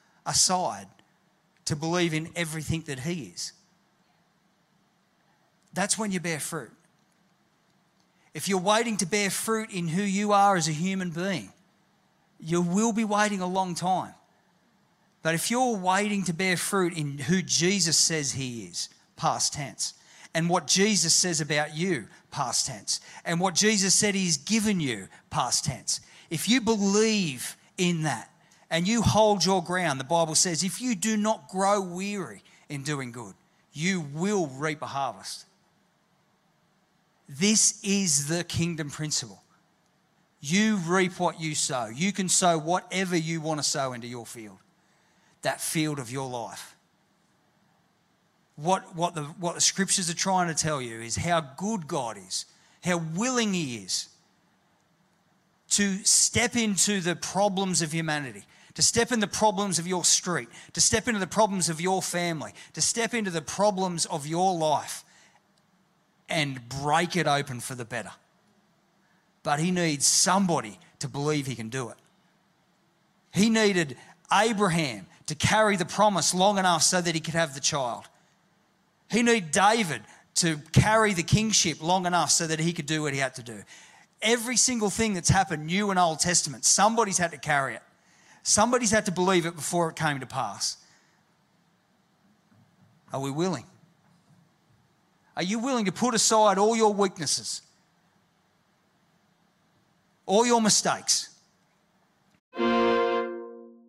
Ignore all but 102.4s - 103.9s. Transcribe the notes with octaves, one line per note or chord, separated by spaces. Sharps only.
A#3 F4 C5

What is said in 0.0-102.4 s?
aside to believe in everything that He is. That's when you bear fruit. If you're waiting to bear fruit in who you are as a human being, you will be waiting a long time. But if you're waiting to bear fruit in who Jesus says He is, past tense, and what Jesus says about you, past tense, and what Jesus said He's given you, past tense. If you believe in that and you hold your ground, the Bible says, if you do not grow weary in doing good, you will reap a harvest. This is the kingdom principle. You reap what you sow. You can sow whatever you want to sow into your field, that field of your life. What, what, the, what the scriptures are trying to tell you is how good God is, how willing He is to step into the problems of humanity, to step in the problems of your street, to step into the problems of your family, to step into the problems of your life and break it open for the better. But he needs somebody to believe he can do it. He needed Abraham to carry the promise long enough so that he could have the child. He needed David to carry the kingship long enough so that he could do what he had to do. Every single thing that's happened, New and Old Testament, somebody's had to carry it. Somebody's had to believe it before it came to pass. Are we willing? Are you willing to put aside all your weaknesses, all your mistakes,